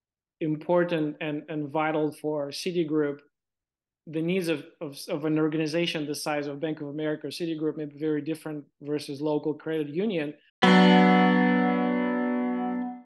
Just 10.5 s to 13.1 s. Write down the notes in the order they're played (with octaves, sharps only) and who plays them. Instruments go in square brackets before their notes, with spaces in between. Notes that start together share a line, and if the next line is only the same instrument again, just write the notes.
[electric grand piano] F#3 [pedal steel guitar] B3 D4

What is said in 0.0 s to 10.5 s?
important and, and vital for Citigroup, the needs of, of, of an organization the size of Bank of America or Citigroup may be very different versus local credit union.